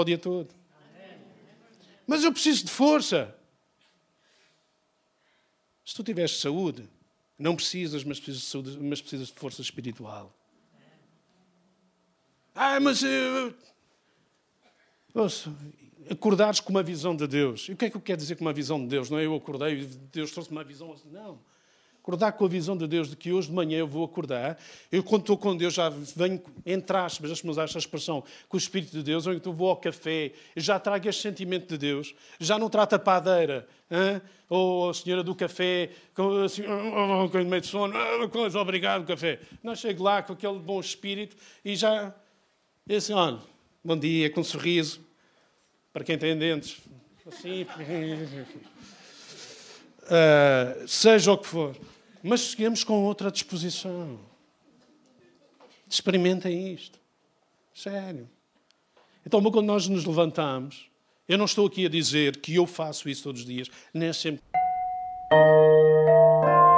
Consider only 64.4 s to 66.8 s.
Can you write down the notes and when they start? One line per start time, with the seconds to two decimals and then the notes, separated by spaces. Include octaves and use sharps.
64.54 F#5
65.31 D#3 D#5 G7
66.07 E5
66.42 F4 C5 D5